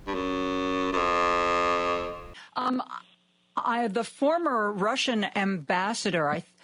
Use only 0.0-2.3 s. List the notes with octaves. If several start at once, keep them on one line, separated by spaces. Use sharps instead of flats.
G2
F#2
F#2
F2